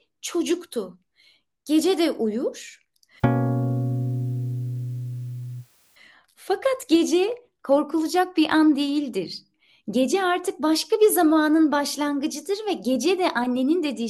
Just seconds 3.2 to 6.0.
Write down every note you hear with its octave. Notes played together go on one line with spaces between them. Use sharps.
B2 A#3 C#4